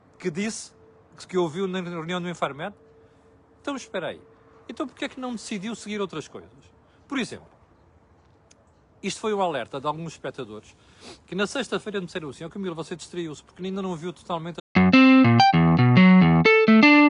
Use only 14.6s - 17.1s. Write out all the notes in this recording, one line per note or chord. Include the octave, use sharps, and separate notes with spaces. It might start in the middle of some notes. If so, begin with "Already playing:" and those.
F#2
C4
A#2
G5
E2
B2
F#3
E2
A4
A3
D4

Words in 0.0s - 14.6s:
que disse, que ouviu na reunião do Infarmed? Então espera aí. Então porquê é que não decidiu seguir outras coisas? Por exemplo, isto foi um alerta de alguns espectadores que na sexta-feira me disseram assim, oh Camilo, você distraiu-se porque ainda não viu totalmente